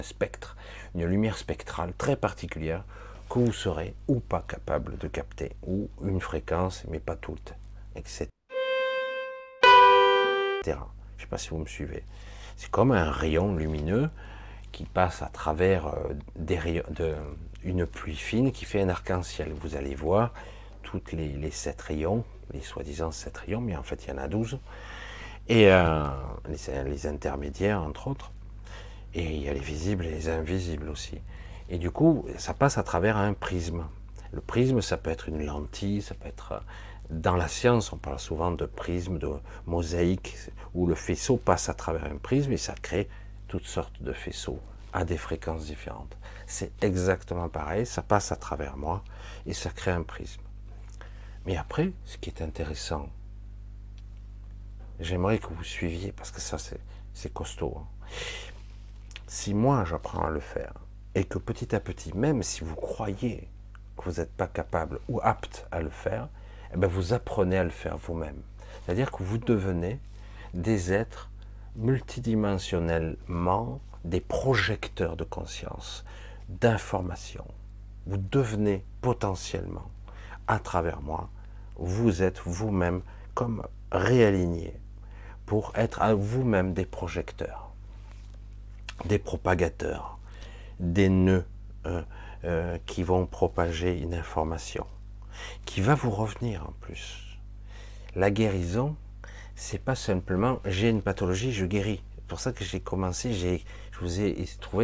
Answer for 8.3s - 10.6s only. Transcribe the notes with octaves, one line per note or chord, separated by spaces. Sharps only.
C5
G4 B4